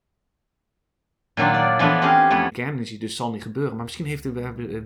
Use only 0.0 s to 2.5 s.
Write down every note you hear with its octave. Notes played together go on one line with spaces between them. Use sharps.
A#2 D#3 F#3 D4 F4
D5
E3 F3 B3 D4 E4 A4
C4 C#4 G4 G#4 F5
F2 A3 B3 E4